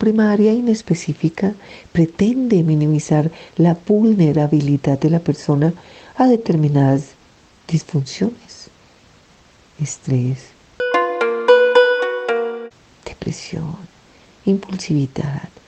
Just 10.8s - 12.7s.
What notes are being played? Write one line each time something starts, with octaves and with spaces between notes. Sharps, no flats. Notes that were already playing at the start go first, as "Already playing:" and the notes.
Already playing: B4
F4
A#3
B4
B4
F#4
A#3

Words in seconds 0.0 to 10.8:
primaria inespecífica pretende minimizar la vulnerabilidad de la persona a determinadas disfunciones, estrés,